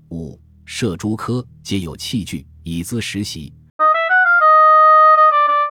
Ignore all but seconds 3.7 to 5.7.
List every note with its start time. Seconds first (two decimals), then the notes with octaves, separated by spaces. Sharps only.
3.80 D#5
3.94 E5
4.09 F#5
4.25 F5
4.41 D#5
5.17 D#5
5.32 D5
5.48 D5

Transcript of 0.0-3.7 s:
五设诸科皆有器具以资实习。